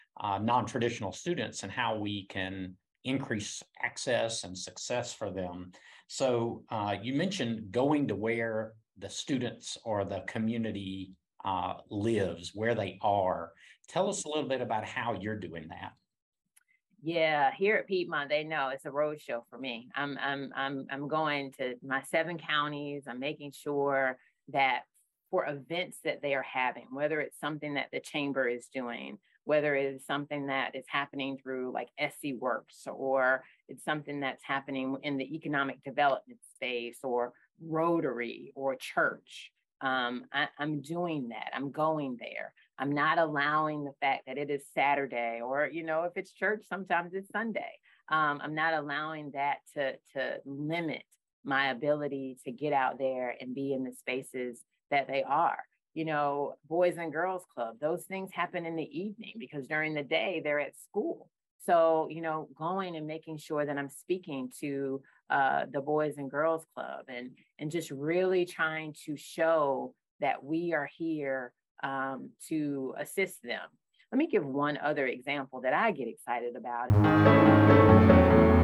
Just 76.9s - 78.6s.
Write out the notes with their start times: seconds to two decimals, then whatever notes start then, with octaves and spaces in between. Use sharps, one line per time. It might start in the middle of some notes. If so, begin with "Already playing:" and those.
Already playing: G#2
77.04 D#3
77.25 A3 C#4 E4 A4
77.46 D#3
77.67 A3 C#4 E4 A4
77.88 F#2 A2
78.09 E2 F#3 A3 C#4
78.30 A2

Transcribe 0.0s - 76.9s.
uh, non traditional students and how we can increase access and success for them. So uh, you mentioned going to where the students or the community uh, lives, where they are. Tell us a little bit about how you're doing that. Yeah, here at Piedmont, they know it's a road show for me. I'm I'm I'm I'm going to my seven counties. I'm making sure that for events that they are having, whether it's something that the chamber is doing, whether it's something that is happening through like SC Works, or it's something that's happening in the economic development space, or Rotary, or church. Um, I, I'm doing that. I'm going there. I'm not allowing the fact that it is Saturday, or you know, if it's church, sometimes it's Sunday. Um, I'm not allowing that to to limit my ability to get out there and be in the spaces that they are you know, Boys and Girls Club. Those things happen in the evening because during the day they're at school. So, you know, going and making sure that I'm speaking to uh, the Boys and Girls Club and, and just really trying to show that we are here um, to assist them. Let me give one other example that I get excited about.